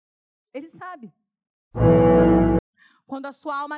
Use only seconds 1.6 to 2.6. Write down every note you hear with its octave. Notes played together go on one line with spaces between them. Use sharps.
B1 A2 E3